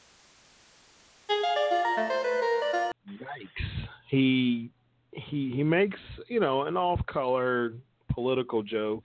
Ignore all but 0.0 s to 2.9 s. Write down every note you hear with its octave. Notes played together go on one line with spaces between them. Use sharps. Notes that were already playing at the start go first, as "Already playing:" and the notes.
G#4
F5
D5
F4
A#5
A3
C5
B4
A#4
D5
F4